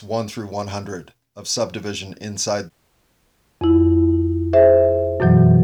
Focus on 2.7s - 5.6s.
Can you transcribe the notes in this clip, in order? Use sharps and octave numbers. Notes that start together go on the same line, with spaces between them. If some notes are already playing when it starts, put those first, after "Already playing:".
F2 E4
G#4 C5 E5
F#2 B2 E3 F#3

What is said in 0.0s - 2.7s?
1 through 100 of subdivision inside